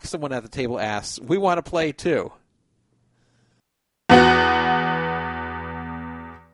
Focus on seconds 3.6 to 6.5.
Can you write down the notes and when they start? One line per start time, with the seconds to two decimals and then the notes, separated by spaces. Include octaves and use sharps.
4.09 E2 B3 F#4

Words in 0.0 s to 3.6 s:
Someone at the table asks. We want to play too.